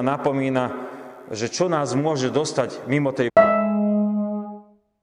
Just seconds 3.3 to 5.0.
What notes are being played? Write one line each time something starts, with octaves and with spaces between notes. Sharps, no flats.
G#3 E5